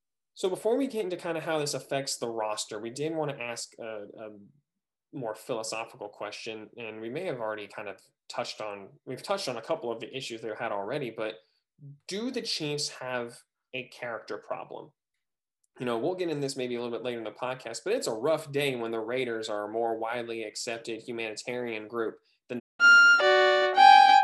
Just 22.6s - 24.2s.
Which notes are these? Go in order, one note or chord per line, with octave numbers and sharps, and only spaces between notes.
F6
F#4 D5
G5 G#5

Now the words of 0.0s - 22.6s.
So before we get into kind of how this affects the roster, we did want to ask a, a more philosophical question, and we may have already kind of touched on, we've touched on a couple of the issues they've had already, but do the Chiefs have a character problem? you know, we'll get in this maybe a little bit later in the podcast, but it's a rough day when the Raiders are a more widely accepted humanitarian group than